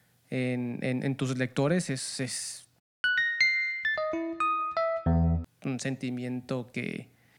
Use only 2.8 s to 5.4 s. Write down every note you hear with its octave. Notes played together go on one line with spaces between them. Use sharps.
F#6
A#6
C7
A6
D#5
E4
D#6
E5
E2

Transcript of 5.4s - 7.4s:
un sentimiento que,